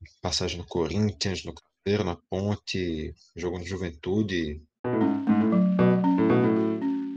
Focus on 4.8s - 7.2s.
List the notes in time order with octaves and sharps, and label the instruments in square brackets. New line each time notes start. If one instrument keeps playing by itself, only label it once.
[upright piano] B2
A2
[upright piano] G#2 [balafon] C#4
[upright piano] G#2 [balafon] A3
[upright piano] A2
[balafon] F#3
[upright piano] B2 [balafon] F#3
[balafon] C#4
[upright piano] A2
[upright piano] B2 [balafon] A3
[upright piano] A2
[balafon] F#4
C#4